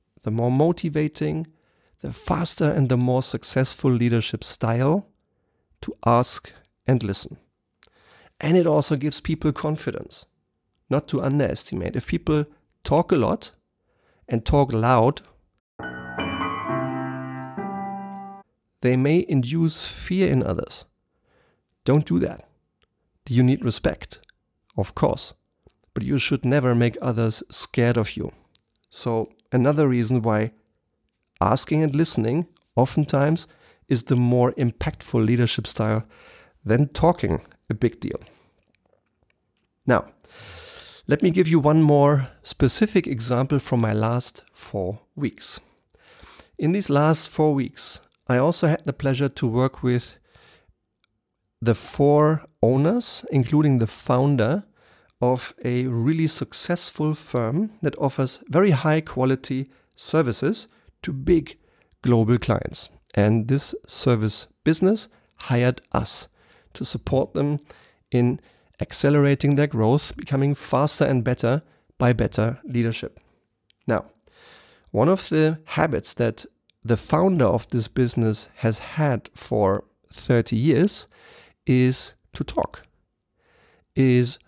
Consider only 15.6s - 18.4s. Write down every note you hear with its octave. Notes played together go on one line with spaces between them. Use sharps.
B1 F#6
G#1 F2 C#4 D7 F#7
C6 C#6 D#6 B6
C3 E4
G3 G4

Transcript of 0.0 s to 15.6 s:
the more motivating, the faster and the more successful leadership style to ask and listen. And it also gives people confidence, not to underestimate. If people talk a lot and talk loud,